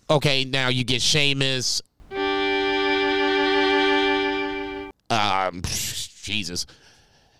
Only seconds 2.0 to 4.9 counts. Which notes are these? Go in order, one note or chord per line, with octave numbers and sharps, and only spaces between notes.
D4 G4